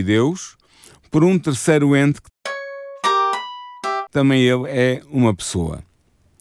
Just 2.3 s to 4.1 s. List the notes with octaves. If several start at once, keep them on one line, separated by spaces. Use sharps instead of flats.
C#5 C#6
G4 A#4 A#5 D6
B5
G4 E5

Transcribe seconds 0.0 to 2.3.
Deus, por um terceiro ente que